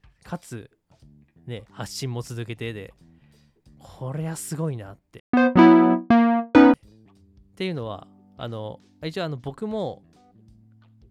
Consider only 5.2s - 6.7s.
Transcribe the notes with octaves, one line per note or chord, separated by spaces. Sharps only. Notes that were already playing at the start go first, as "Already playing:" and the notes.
B3 C5
F#3 B3 E4
A#3
B3 C#4 D#4 B4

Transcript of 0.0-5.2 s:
かつね発信も続けてでこりゃすごいなって。